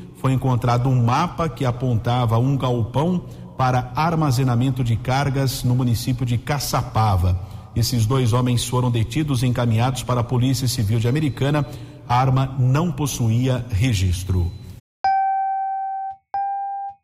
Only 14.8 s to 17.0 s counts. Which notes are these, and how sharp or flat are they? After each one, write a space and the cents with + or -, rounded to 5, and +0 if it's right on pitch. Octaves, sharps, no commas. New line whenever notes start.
G5 -20
G5 +20